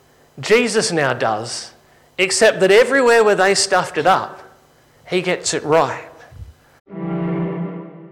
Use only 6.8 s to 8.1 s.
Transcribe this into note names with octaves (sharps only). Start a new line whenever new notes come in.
D3 E3 F3 G3